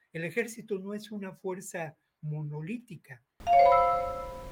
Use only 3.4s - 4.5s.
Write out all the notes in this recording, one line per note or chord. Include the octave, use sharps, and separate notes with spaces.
F5
C#5
C5
B5
E6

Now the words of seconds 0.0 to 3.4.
El ejército no es una fuerza monolítica.